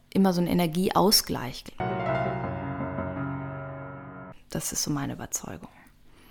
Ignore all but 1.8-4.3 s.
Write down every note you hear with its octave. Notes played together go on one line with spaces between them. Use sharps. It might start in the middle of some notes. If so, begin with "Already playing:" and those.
Already playing: C2 A#2 F#3 A3 F#5
F#3
F5
C2 E5
F5
F#3
F#2
C#3
F#2
F#2
C#3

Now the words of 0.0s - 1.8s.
immer so einen Energieausgleich.